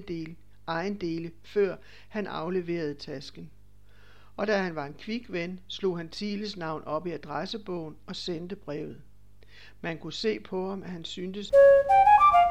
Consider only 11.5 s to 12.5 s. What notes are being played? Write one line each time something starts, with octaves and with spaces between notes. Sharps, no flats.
C#5
G5
G#5
D6
F5